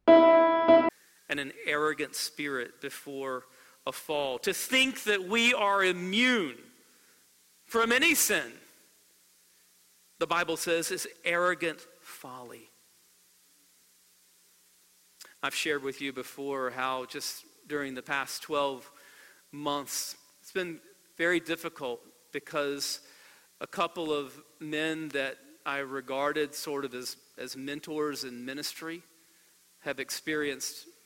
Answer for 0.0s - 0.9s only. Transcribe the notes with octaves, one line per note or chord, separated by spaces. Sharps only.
E4
E4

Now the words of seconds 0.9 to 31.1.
and an arrogant spirit before a fall. To think that we are immune from any sin, the Bible says, is arrogant folly. I've shared with you before how just during the past 12 months, it's been very difficult because a couple of men that I regarded sort of as, as mentors in ministry have experienced